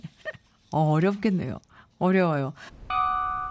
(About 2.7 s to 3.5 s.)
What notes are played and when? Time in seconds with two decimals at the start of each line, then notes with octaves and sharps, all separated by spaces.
2.90 F#5 D6 D#6 F#6